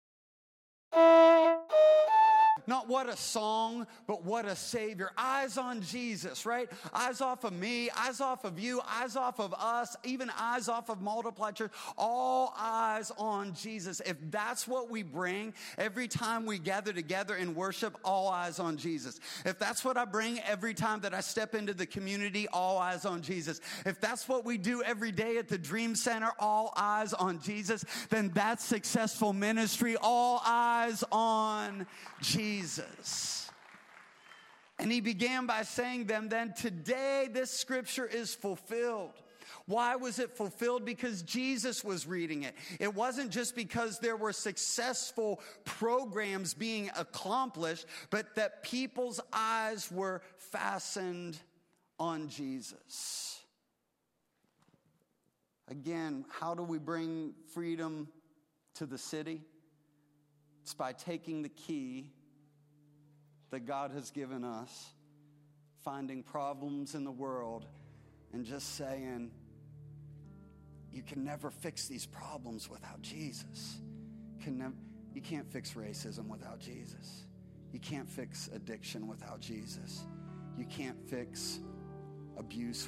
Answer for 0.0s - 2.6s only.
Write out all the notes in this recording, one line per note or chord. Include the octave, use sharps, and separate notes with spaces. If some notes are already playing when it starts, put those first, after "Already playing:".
E4
D#5
A5